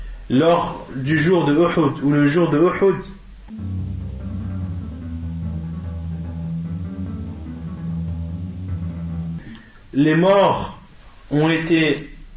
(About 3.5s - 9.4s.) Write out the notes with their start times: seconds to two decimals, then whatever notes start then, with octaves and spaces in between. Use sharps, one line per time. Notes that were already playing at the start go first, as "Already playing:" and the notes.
Already playing: A3
3.58 F#2
3.79 C2
4.00 C2
4.19 F#2 G3
4.30 A3
4.40 F#2 A3
4.50 G3
4.61 D#2 E3
4.71 F#3
4.81 D#2 A3
4.92 C4
5.02 E2 B3
5.22 E2
5.42 E2 A3
5.52 D#3
5.63 E2 E3
5.73 F#3
5.83 E2 E3
6.03 E2
6.12 D#3
6.23 E2 E3
6.44 E2 E3
6.64 F#2 E3
6.84 F#2 G3
7.06 D#2 A3
7.26 D#2
7.46 D#2 B3
7.56 E3
7.66 D#2 F#3
7.77 E3
7.87 E2
8.07 E2
8.28 F#2
8.49 F#2
8.68 E2 E3
8.82 F#3
8.89 E2 D#3
8.96 E3
9.09 D#2 E3